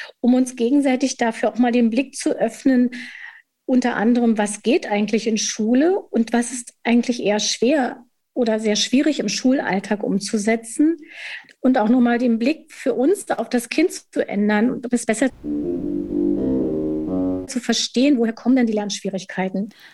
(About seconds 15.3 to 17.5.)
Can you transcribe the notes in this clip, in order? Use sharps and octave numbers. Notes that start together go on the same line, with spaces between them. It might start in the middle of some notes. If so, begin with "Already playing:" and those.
D2
F2
G1
G1
C2
D#2
F#2